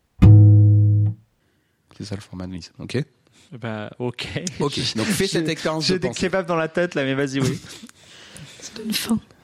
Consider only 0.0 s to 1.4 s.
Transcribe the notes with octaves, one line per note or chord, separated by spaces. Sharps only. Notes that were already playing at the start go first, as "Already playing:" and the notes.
G#2 E3